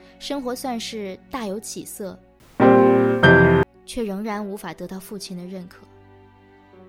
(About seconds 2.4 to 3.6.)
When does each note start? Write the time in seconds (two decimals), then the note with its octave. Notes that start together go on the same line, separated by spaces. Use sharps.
2.60 A#2 G3 C4
3.23 F2 C3 E3 G6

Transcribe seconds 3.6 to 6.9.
却仍然无法得到父亲的认可。